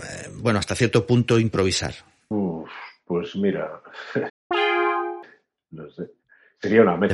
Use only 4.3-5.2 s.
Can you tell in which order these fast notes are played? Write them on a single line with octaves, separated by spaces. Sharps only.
F4 G#4 G5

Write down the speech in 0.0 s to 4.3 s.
bueno, hasta cierto punto improvisar? pues mira,